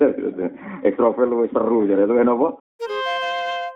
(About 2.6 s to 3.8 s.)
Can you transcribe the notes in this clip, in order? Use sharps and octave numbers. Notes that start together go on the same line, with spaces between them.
A#4
G#4 C5
F5
F5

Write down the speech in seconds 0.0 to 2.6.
Israfil luwih seru jadi itu kenapa?